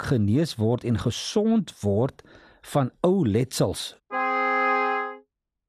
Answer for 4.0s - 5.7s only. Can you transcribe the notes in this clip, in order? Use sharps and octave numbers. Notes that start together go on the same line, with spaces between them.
C4 G#4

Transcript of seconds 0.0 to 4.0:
genees word en gesond word van ou letsels